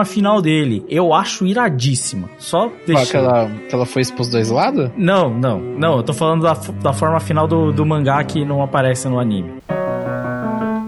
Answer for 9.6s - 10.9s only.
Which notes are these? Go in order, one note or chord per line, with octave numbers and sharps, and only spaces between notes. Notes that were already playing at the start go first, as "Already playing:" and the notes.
F#3 C#5 D#5
B2
B2
B2
A3
A3